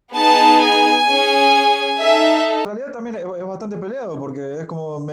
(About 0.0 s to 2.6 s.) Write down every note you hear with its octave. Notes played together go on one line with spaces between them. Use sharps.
B3 D#4 G#4 A5
G#5
C#4 G#4
D#4 A4 E5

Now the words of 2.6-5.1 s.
realidad también es, es bastante peleado, porque es como me